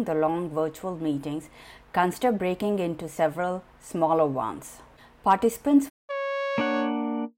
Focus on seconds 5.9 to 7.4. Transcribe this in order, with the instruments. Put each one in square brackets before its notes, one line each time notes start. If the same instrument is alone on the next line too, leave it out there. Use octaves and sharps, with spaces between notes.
[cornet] C#5
[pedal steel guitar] A#3 D4 F#5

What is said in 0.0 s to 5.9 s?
the long virtual meetings, consider breaking into several smaller ones. Participants